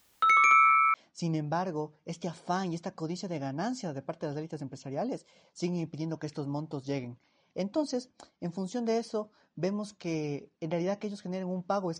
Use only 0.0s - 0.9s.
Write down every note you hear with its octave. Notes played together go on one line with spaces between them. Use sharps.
E6
C#7
D6
D7
E6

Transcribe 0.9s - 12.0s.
Sin embargo, este afán y esta codicia de ganancia de parte de las élites empresariales siguen impidiendo que estos montos lleguen. Entonces, en función de eso, vemos que en realidad que ellos generen un pago es